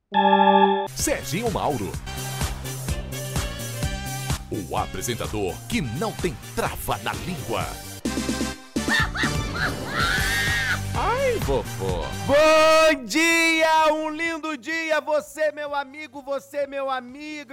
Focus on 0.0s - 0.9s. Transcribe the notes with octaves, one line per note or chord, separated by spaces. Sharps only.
G3 G#5 A5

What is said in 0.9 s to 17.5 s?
Serginho Mauro. O apresentador que não tem trava na língua. Vovó. Bom dia, um lindo dia, você meu amigo, você meu amigo,